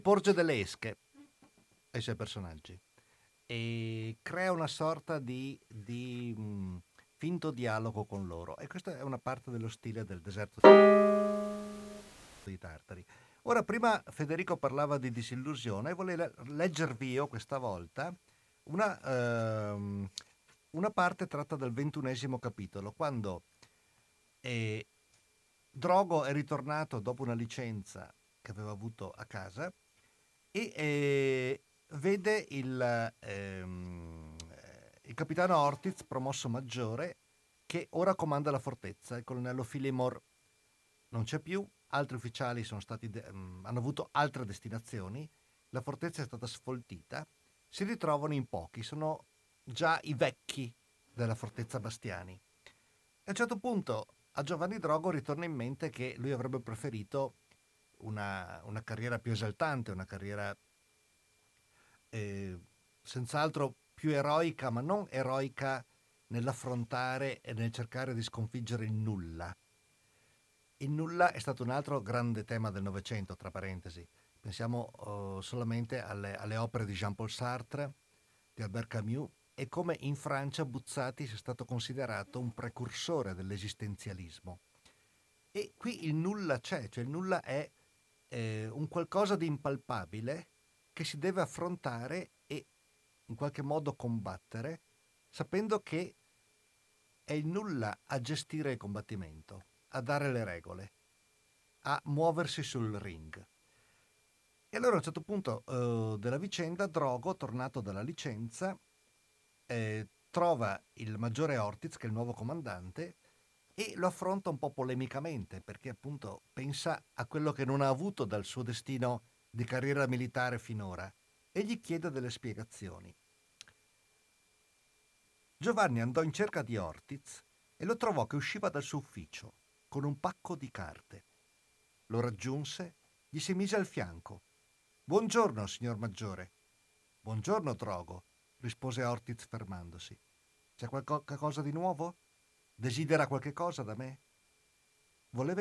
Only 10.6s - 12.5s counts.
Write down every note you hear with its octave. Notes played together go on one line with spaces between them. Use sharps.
G#3 G4 D#5